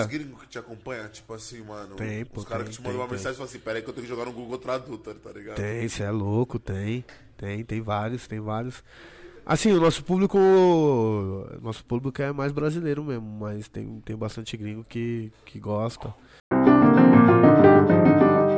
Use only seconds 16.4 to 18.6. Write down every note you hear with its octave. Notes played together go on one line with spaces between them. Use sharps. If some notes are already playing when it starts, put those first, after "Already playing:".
C2 C4
C3 D4
D3 A#3
F3 C4
A#2 A#3
A#2 F4
D3 D#4
G2 G4
G#2
F3 D#4
D3 D#4
G3 D4
D#4